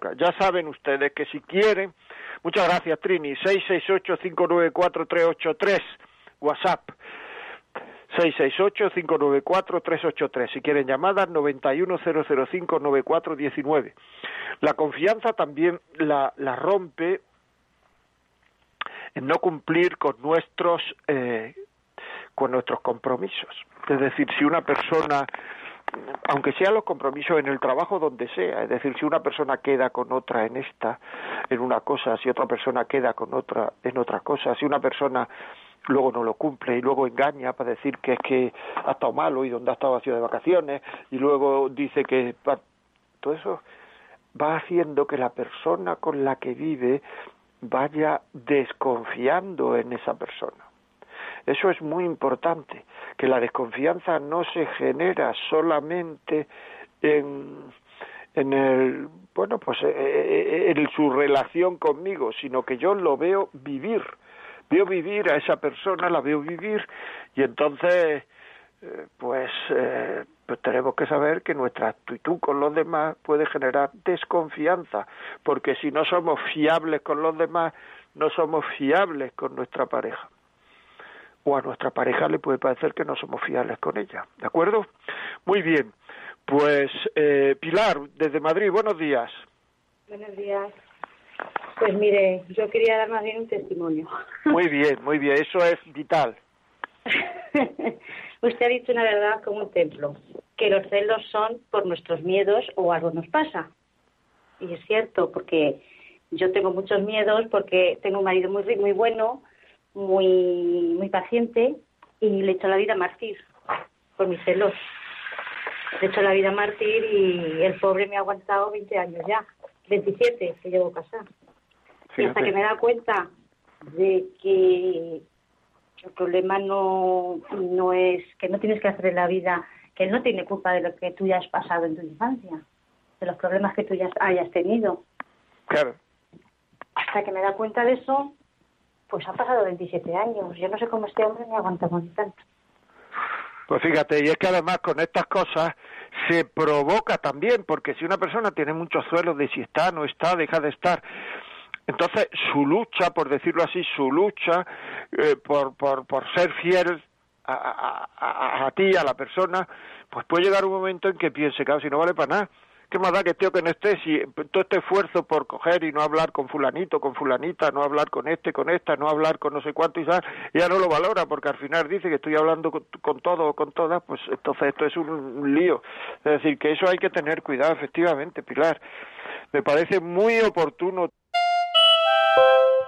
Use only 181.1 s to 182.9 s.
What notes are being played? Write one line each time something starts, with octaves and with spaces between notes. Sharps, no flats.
F5
E5 F#7
G5
C5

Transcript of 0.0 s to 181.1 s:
la cabeza. Ya saben ustedes que si quieren, muchas gracias Trini, 668-594-383, WhatsApp. 668-594-383. Si quieren llamadas, 91005-9419. La confianza también la, la rompe en no cumplir con nuestros, eh, con nuestros compromisos. Es decir, si una persona aunque sean los compromisos en el trabajo donde sea, es decir, si una persona queda con otra en esta, en una cosa, si otra persona queda con otra en otra cosa, si una persona luego no lo cumple y luego engaña para decir que es que ha estado malo y donde ha estado vacío de vacaciones y luego dice que todo eso va haciendo que la persona con la que vive vaya desconfiando en esa persona. Eso es muy importante, que la desconfianza no se genera solamente en, en el bueno pues eh, eh, en su relación conmigo, sino que yo lo veo vivir, veo vivir a esa persona, la veo vivir y entonces eh, pues, pues tenemos que saber que nuestra actitud con los demás puede generar desconfianza, porque si no somos fiables con los demás, no somos fiables con nuestra pareja o a nuestra pareja le puede parecer que no somos fiables con ella. ¿De acuerdo? Muy bien. Pues eh, Pilar, desde Madrid, buenos días. Buenos días. Pues mire, yo quería dar más bien un testimonio. Muy bien, muy bien, eso es vital. Usted ha dicho una verdad como un templo, que los celos son por nuestros miedos o algo nos pasa. Y es cierto, porque yo tengo muchos miedos porque tengo un marido muy muy bueno, muy, muy paciente y le he hecho la vida mártir por mis celos. Le he hecho la vida mártir y el pobre me ha aguantado 20 años ya, 27 que llevo casada. Y hasta que me da cuenta de que el problema no, no es que no tienes que hacer en la vida, que él no tiene culpa de lo que tú ya has pasado en tu infancia, de los problemas que tú ya hayas tenido. Claro. Hasta que me da cuenta de eso, pues han pasado 27 años. Yo no sé cómo este hombre me aguanta con tanto. Pues fíjate, y es que además con estas cosas se provoca también, porque si una persona tiene muchos suelos de si está, no está, deja de estar, entonces su lucha, por decirlo así, su lucha eh, por, por, por ser fiel a, a, a, ti, a la persona, pues puede llegar un momento en que piense, claro, si no vale para nada, ¿Qué más da que tío que no esté? Si todo este esfuerzo por coger y no hablar con fulanito, con fulanita, no hablar con este, con esta, no hablar con no sé cuánto y ya no lo valora porque al final dice que estoy hablando con, todo o con todas, pues entonces esto es un lío. Es decir, que eso hay que tener cuidado, efectivamente, Pilar me parece muy oportuno